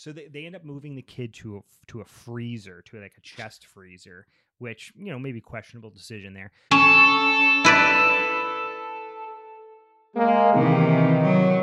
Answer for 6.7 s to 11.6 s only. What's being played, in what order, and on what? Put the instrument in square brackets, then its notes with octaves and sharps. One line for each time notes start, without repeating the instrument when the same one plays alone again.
[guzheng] C#4 [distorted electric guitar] A4
[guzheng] E4 B4 D5
[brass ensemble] G#3 A#3
[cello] C3 E3 [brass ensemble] D#3
[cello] F#3